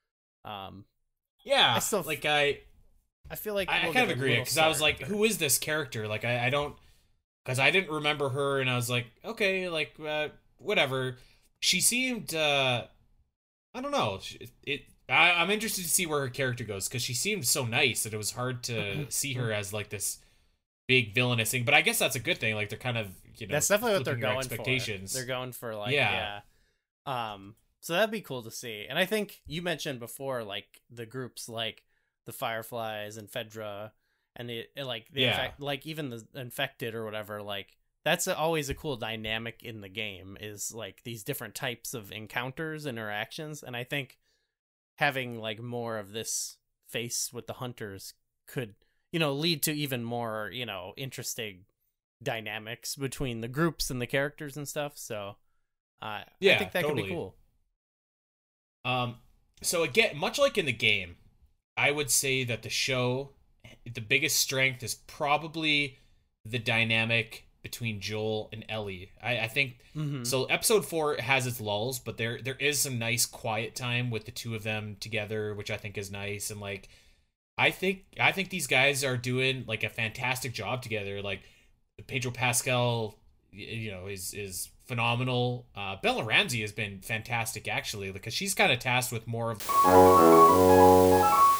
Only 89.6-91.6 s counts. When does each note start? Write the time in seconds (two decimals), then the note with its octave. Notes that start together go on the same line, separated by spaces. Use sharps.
89.69 C#6
89.84 F#2 G#5
89.95 B5
90.06 C#6
90.16 E2 E6
90.32 C#6
90.48 F#2 B5
90.69 G#5
90.80 B5
91.12 G#5
91.23 E6
91.32 C#6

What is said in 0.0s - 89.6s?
um, Yeah, I still- like I I feel like I, I kind of agree because I was like, who is this character? Like I, I don't because I didn't remember her, and I was like, okay, like uh, whatever. She seemed uh, I don't know. She- It I, I'm interested to see where her character goes because she seemed so nice that it was hard to see her as like this big villainous thing. But I guess that's a good thing. Like they're kind of you know That's definitely what they're going expectations. for. They're going for like yeah. Yeah. Um so that'd be cool to see. And I think you mentioned before like the groups like the Fireflies and Fedra and the like the Yeah. infect, like even the infected or whatever like that's always a cool dynamic in the game is like these different types of encounters interactions and I think having like more of this face with the hunters could you know lead to even more you know interesting dynamics between the groups and the characters and stuff so uh, I think that could be cool Um, so again, much like in the game, I would say that the show, the biggest strength is probably the dynamic between Joel and Ellie. I, I think Mhm. so. Episode four has its lulls, but there there is some nice quiet time with the two of them together, which I think is nice. And like, I think I think these guys are doing like a fantastic job together. Like Pedro Pascal, you know, is is phenomenal. Uh, Bella Ramsey has been fantastic actually, because she's kind of tasked with more of